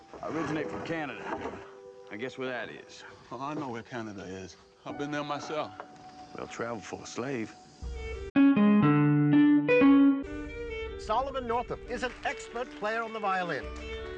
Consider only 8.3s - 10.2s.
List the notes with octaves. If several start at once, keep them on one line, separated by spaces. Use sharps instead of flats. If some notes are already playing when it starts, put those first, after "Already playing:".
C#4
G#3
D3
D4
B4
C#4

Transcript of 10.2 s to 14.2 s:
Solomon Northup is an expert player on the violin.